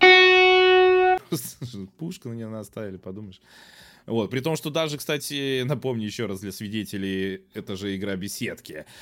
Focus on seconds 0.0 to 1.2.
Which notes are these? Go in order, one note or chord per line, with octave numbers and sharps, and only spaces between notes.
F#4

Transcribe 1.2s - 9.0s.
просто. Пушку на него наставили, подумаешь. Вот, при том, что даже, кстати, напомню еще раз для свидетелей, это же игра Беседки,